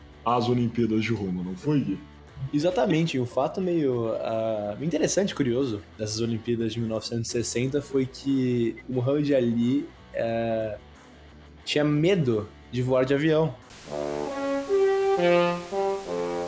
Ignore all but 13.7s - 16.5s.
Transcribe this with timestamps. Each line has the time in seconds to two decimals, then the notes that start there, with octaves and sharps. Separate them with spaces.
13.87 D2
14.26 C#4
14.69 G4
15.16 F3
15.73 G3
16.05 F2